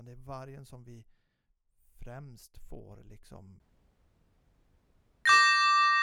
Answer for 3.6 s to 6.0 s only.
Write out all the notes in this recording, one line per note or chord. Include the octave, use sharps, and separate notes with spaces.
D6 G6 A#6